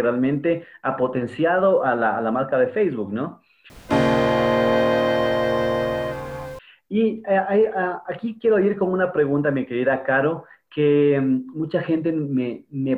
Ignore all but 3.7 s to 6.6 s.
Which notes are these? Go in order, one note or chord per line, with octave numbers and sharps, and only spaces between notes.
D#2 A#2 C#3 C5 D#5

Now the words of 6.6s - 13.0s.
Y eh, aquí quiero ir con una pregunta, mi querida Caro, que mm, mucha gente me, me